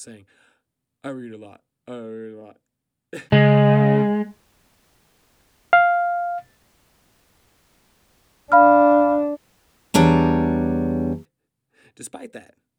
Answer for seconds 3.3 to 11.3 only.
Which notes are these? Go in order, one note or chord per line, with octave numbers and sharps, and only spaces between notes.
C#3 G#3
F5
D4 F5 B5 F6
E2 G3 D4 C#5 A#5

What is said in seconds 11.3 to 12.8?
Despite that,